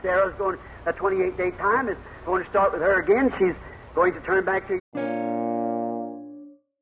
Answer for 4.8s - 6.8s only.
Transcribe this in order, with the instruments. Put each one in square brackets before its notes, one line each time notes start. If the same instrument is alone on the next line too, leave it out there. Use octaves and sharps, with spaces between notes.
[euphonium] A#2 [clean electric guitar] D4 C#5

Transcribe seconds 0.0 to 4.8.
Sarah's going, a 28 day time is going to start with her again. She's going to turn back to a